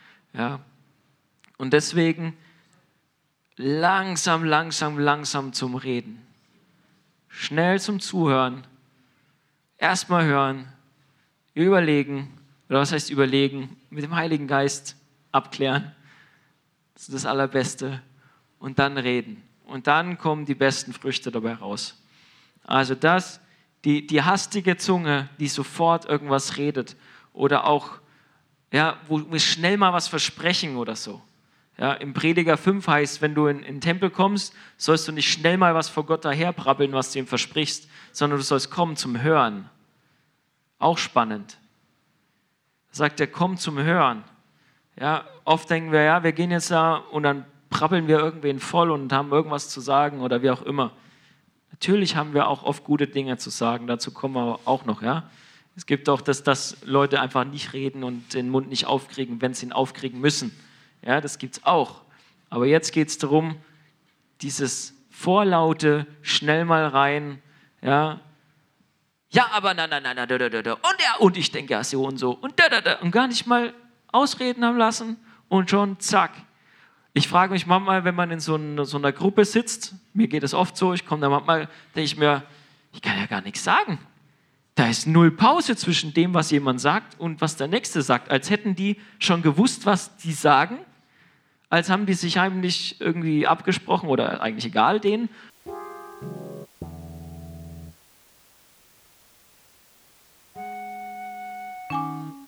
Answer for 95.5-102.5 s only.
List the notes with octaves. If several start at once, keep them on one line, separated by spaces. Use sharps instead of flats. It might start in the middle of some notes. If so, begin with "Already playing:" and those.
F4 G4 G#4
C#3 E3 F#3 G#3
E2 D3
G#3 F#5
D#3 C#4 G#5 D6